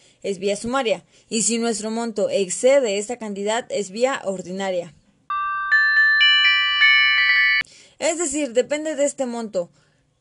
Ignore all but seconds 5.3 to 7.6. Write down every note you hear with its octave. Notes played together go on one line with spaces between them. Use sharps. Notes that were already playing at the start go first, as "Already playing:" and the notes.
Already playing: D6 G6
A6
A6
D7 F#7
B6 D7
A6 C#7
B6
B6
A6